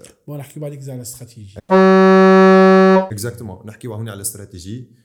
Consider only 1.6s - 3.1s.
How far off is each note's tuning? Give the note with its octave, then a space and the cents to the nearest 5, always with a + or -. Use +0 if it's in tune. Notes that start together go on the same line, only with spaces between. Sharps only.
F#3 +45